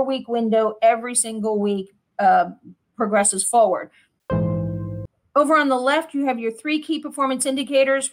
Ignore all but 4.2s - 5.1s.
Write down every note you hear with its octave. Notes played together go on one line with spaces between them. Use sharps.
A#1 G#2 E3 C5